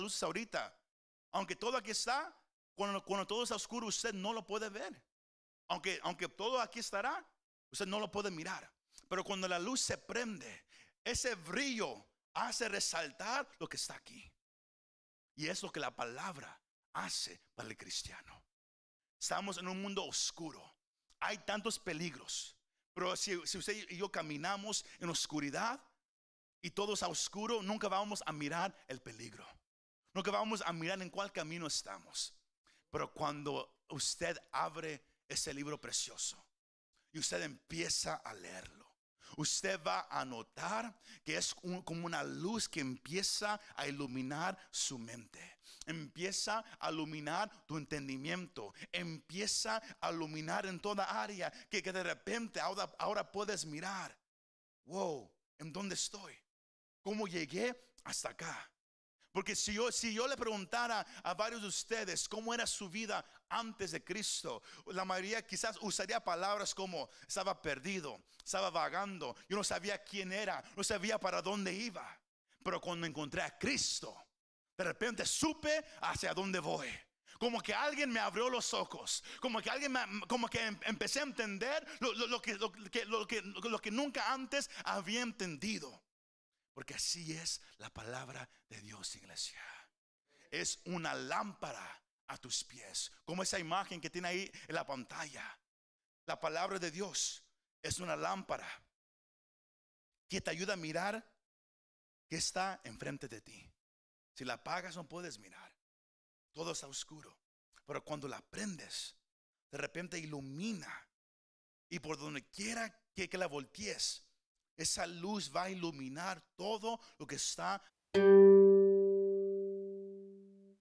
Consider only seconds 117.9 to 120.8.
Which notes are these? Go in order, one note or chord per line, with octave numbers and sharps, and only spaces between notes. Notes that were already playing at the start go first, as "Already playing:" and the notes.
G3 G4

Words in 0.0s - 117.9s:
luces ahorita, aunque todo aquí está, cuando, cuando todo está oscuro, usted no lo puede ver. Aunque, aunque todo aquí estará, usted no lo puede mirar. Pero cuando la luz se prende, ese brillo hace resaltar lo que está aquí. Y es lo que la palabra hace para el cristiano. Estamos en un mundo oscuro. Hay tantos peligros. Pero si, si usted y yo caminamos en oscuridad y todo está oscuro, nunca vamos a mirar el peligro. Nunca vamos a mirar en cuál camino estamos. Pero cuando usted abre ese libro precioso y usted empieza a leerlo, usted va a notar que es como una luz que empieza a iluminar su mente, empieza a iluminar tu entendimiento, empieza a iluminar en toda área que, que de repente ahora, ahora puedes mirar, wow, ¿en dónde estoy? ¿Cómo llegué hasta acá? Porque si yo, si yo le preguntara a varios de ustedes cómo era su vida antes de Cristo, la mayoría quizás usaría palabras como estaba perdido, estaba vagando, yo no sabía quién era, no sabía para dónde iba. Pero cuando encontré a Cristo, de repente supe hacia dónde voy. Como que alguien me abrió los ojos, como que alguien me- como que em- empecé a entender lo, lo- lo que, lo, que, que, lo que nunca antes había entendido. Porque así es la palabra de Dios, iglesia. Es una lámpara a tus pies, como esa imagen que tiene ahí en la pantalla. La palabra de Dios es una lámpara que te ayuda a mirar que está enfrente de ti. Si la apagas no puedes mirar. Todo está oscuro. Pero cuando la prendes, de repente ilumina. Y por donde quiera que, que la voltees, esa luz va a iluminar todo lo que está